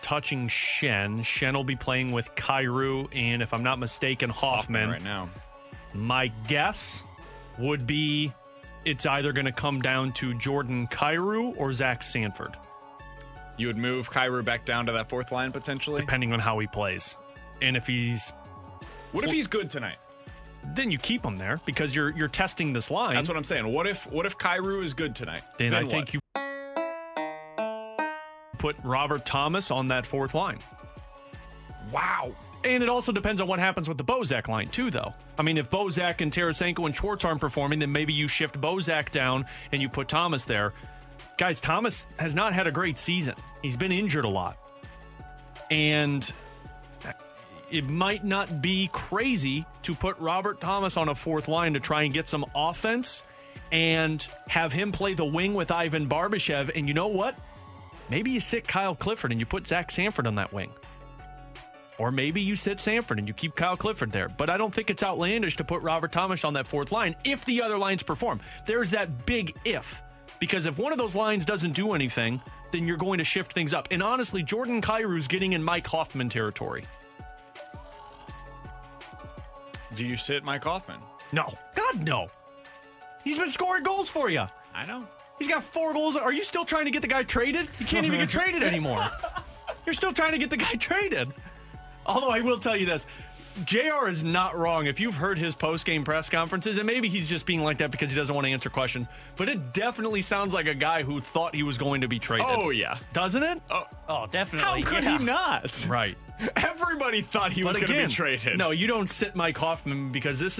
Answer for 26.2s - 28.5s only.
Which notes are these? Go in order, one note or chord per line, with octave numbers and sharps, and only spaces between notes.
C#4
E4
D#3
A3
D#4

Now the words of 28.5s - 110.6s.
put Robert Thomas on that fourth line. Wow. And it also depends on what happens with the Bozak line, too, though. I mean, if Bozak and Tarasenko and Schwartz aren't performing, then maybe you shift Bozak down and you put Thomas there. Guys, Thomas has not had a great season. He's been injured a lot. And it might not be crazy to put Robert Thomas on a fourth line to try and get some offense and have him play the wing with Ivan Barbashev. And you know what? Maybe you sit Kyle Clifford and you put Zach Sanford on that wing. Or maybe you sit Sanford and you keep Kyle Clifford there. But I don't think it's outlandish to put Robert Thomas on that fourth line if the other lines perform. There's that big if. Because if one of those lines doesn't do anything, then you're going to shift things up. And honestly, Jordan Kyrou's getting in Mike Hoffman territory. Do you sit Mike Hoffman? No. God, no. He's been scoring goals for you. I know. He's got four goals. Are you still trying to get the guy traded? You can't even get traded anymore. You're still trying to get the guy traded. Although I will tell you this. JR is not wrong. If you've heard his post game press conferences, and maybe he's just being like that because he doesn't want to answer questions, but it definitely sounds like a guy who thought he was going to be traded. Oh yeah. Doesn't it? Oh, Oh, definitely. how could yeah. he not? Right. Everybody thought he was going to be traded. No, you don't sit Mike Hoffman because this